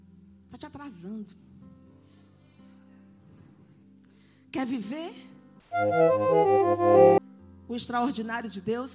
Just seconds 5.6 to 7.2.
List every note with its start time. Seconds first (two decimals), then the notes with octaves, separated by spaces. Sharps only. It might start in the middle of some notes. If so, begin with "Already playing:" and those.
5.73 G#2 F5
5.91 E3 F5
5.99 E5
6.08 G#2 C5
6.20 C5
6.25 E3
6.31 G#4
6.43 G#2 G4
6.60 G#2 F4
6.77 G#2 F4
6.94 F3 G4